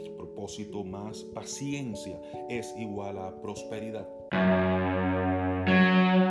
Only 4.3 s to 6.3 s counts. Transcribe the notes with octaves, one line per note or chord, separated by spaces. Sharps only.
F#2
F#3